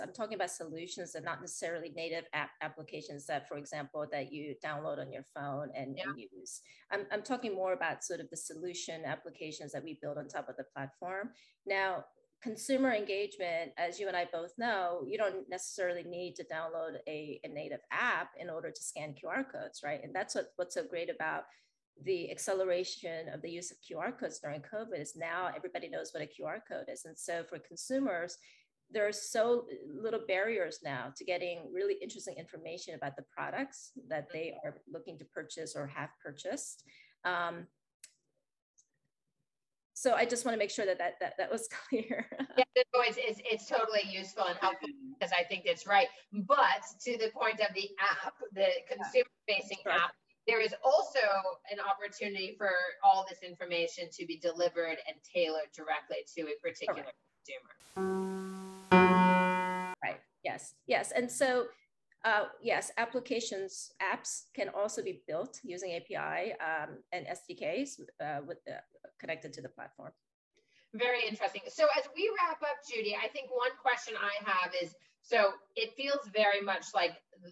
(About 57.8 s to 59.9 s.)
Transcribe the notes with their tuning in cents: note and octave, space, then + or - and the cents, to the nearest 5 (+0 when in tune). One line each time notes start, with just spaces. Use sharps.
F#3 +45
F#3 -20